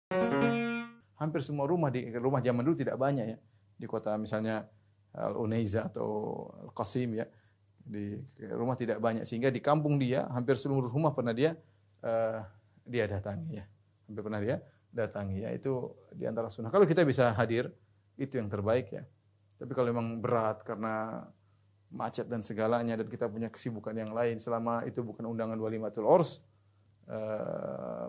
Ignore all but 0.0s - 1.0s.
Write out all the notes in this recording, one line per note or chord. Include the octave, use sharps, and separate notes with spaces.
F#3
A#3
C#3
A#3